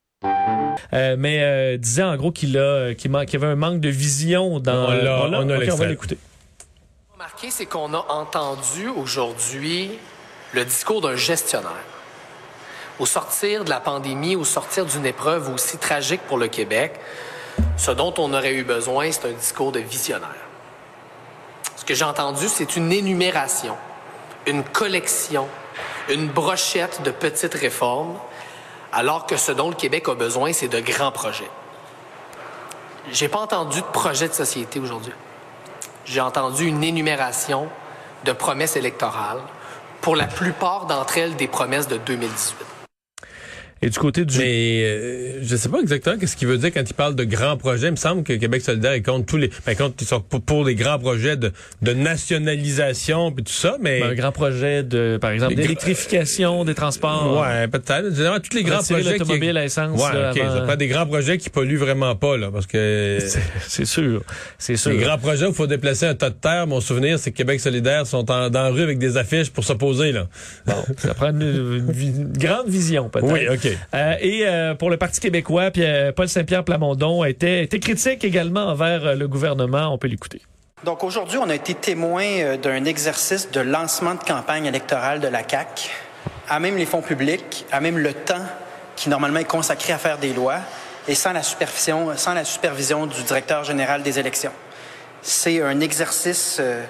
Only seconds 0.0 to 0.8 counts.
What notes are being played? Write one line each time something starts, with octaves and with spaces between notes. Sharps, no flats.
G2 G5
A2
D3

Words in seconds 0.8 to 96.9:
euh, mais euh, disait en gros qu'il a qu'il man- qu'il y avait un manque de vision dans. On l'a, on a Ok, on va l'écouter. Remarqué, c'est qu'on a entendu aujourd'hui le discours d'un gestionnaire. Au sortir de la pandémie, au sortir d'une épreuve aussi tragique pour le Québec, ce dont on aurait eu besoin, c'est un discours de visionnaire. Ce que j'ai entendu, c'est une énumération, une collection, une brochette de petites réformes, alors que ce dont le Québec a besoin, c'est de grands projets. J'ai pas entendu de projet de société aujourd'hui j'ai entendu une énumération de promesses électorales, pour la plupart d'entre elles des promesses de 2018. Et du côté du... Mais euh, je sais pas exactement qu'est-ce qu'il veut dire quand il parle de grands projets. Il me semble que Québec solidaire, il compte tous les... Ben, compte, ils sont pour, les grands projets de, de nationalisation puis tout ça, mais... un grand projet de, par exemple, d'électrification des transports. Ouais, peut-être. Généralement, tous les grands projets qui... l'automobile à essence, Ouais, là, OK. avant- Ça prend des grands projets qui polluent vraiment pas, là, parce que... C'est- sûr. C'est sûr. Les grands projets où il faut déplacer un tas de terre, mon souvenir, c'est que Québec solidaire sont en, dans la rue avec des affiches pour s'opposer, là. Bon, ça prend une, une grande vision, peut-être. Oui, OK. Euh, et euh, pour le Parti québécois, puis, euh, Paul Saint-Pierre Plamondon a été, été critique également envers le gouvernement. On peut l'écouter. Donc aujourd'hui, on a été témoin d'un exercice de lancement de campagne électorale de la CAC, à même les fonds publics, à même le temps qui normalement est consacré à faire des lois, et sans la supervision, sans la supervision du directeur général des élections. C'est un exercice